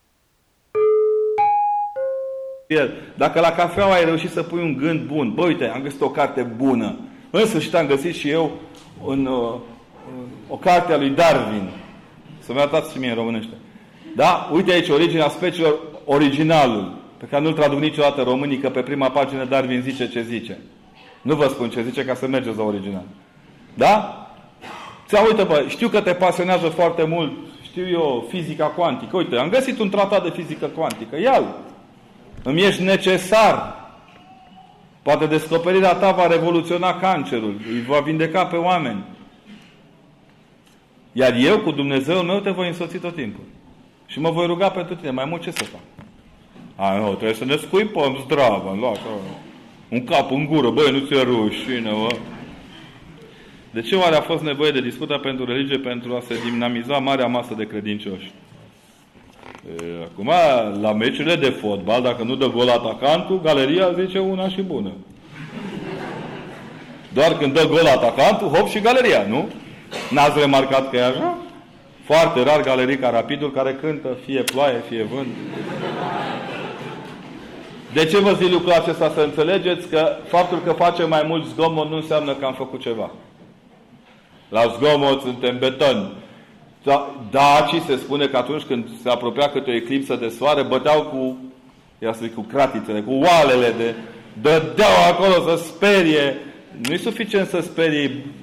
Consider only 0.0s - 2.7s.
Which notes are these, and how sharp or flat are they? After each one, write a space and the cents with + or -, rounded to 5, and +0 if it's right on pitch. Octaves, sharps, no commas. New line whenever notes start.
A4 -40
G#5 -10
C5 +30